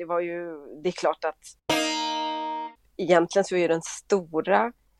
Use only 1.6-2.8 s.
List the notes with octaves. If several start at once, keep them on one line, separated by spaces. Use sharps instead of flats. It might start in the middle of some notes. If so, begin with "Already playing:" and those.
A#3 D#4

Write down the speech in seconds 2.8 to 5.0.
egentligen så är den stora